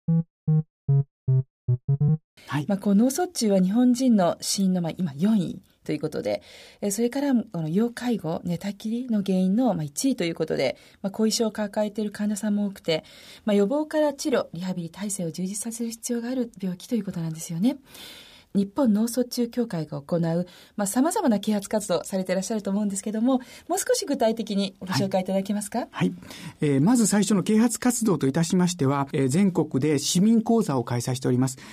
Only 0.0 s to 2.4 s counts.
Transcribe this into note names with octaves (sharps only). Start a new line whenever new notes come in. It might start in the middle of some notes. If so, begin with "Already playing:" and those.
E3
D#3
C#3
C3
B2
C#3
D3
D#3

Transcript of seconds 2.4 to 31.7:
はい。まあ、こう、脳卒中は日本人の死因の、まあ、今4位ということで、えそれから、この要介護、寝たきりの原因の、まあ、1位ということで、まあ、後遺症を抱えている患者さんも多くて、まあ、予防から治療、リハビリ体制を充実させる必要がある病気ということなんですよね。日本脳卒中協会が行う、まあ、様々な啓発活動されていらっしゃると思うんですけども、もう少し具体的にご紹介いただけますか？はい。はい、えー、まず最初の啓発活動といたしましては、えー、全国で市民講座を開催しております。